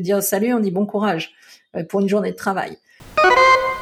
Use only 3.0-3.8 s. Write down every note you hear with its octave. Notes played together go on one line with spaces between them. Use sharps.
D#5
F#4
B4
C5